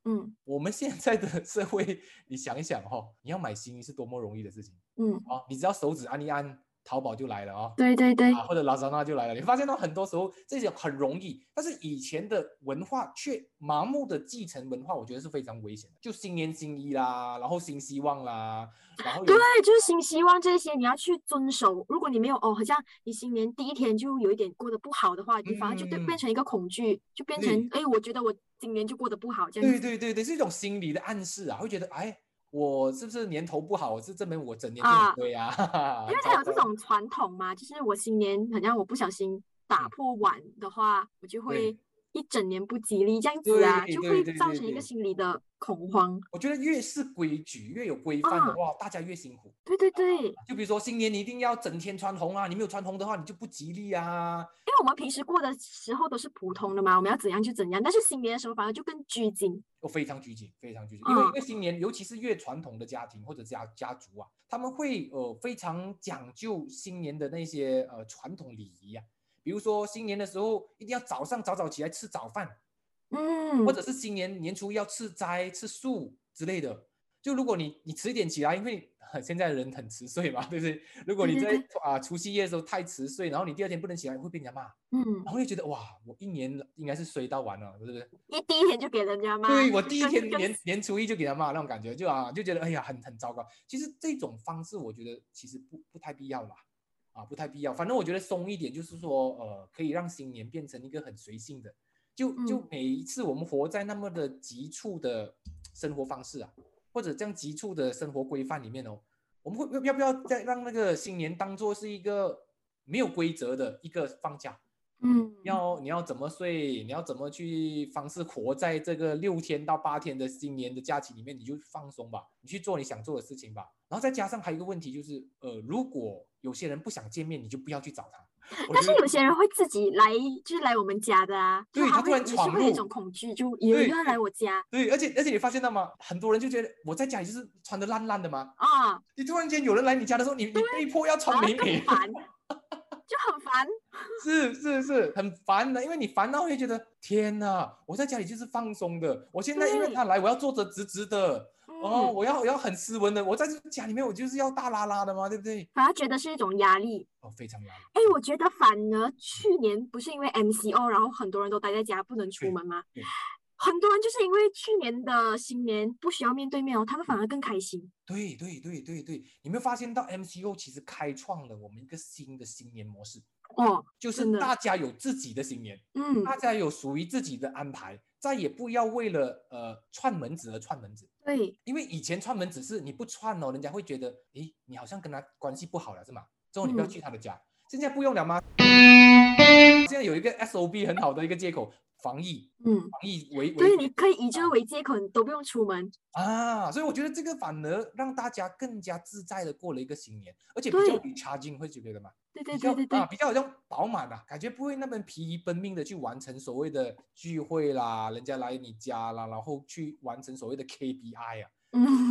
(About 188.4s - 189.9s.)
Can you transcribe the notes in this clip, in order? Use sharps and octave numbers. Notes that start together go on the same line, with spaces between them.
B3
D4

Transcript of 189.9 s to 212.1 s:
现在有一个 SOB 很好的一个借口，防疫，嗯，防疫为对，为你可以以这个为借口，你都不用出门。啊，所以我觉得这个反而让大家更加自在的过了一个新年，而且比较对 recharging，会觉得吗？对对对对对啊，，比较好像饱满啊，感觉不会那么疲于奔命的去完成所谓的聚会啦，人家来你家啦，然后去完成所谓的 KPI 啊，嗯，